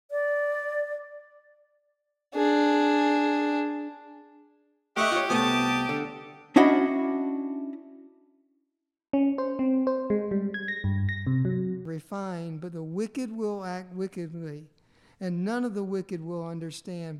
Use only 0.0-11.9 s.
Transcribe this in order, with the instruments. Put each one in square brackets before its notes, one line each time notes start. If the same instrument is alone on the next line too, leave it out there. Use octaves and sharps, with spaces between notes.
[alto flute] D5
[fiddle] D4 G#4
[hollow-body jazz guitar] A3 E5 [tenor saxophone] G4 [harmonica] D#5 F#5 C#6
[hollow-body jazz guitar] F4 C#5
[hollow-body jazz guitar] C2 A3 B3 [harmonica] A5 D#6
[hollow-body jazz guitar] D3
C#4 D4 E4 F#4 D#5 B5
[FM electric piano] C#4
C5
C4
C5
G#3
G3
G#6
A#6
G2
A#6
C3
F#3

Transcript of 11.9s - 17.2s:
refined, but the wicked will act wickedly. And none of the wicked will understand,